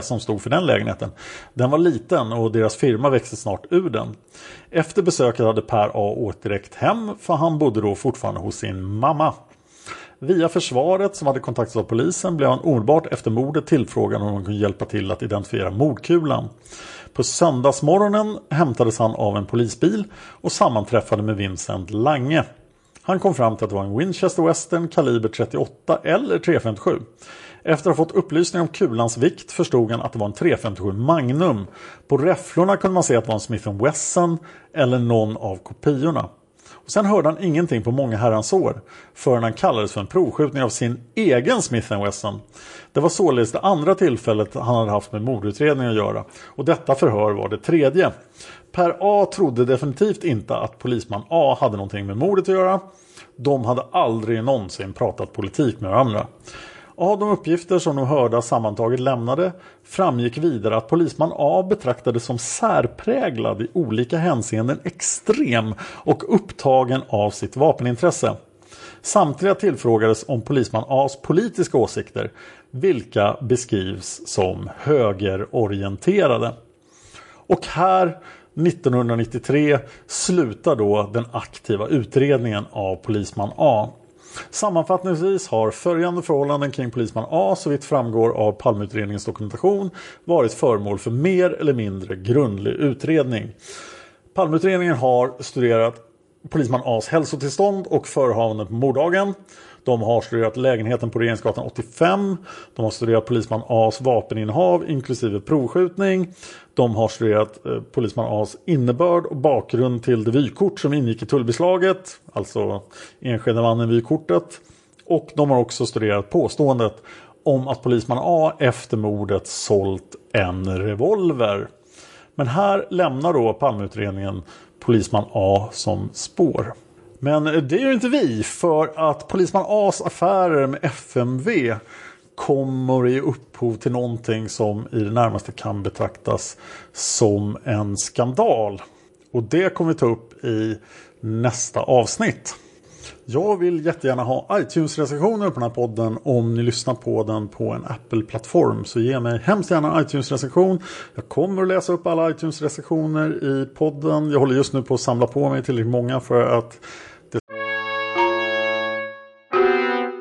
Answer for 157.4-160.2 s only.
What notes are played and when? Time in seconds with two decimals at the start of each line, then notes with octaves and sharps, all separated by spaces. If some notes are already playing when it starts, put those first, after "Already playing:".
157.51 A2 C#5
158.16 F4 A#5
159.53 B3 C4 F#4 G4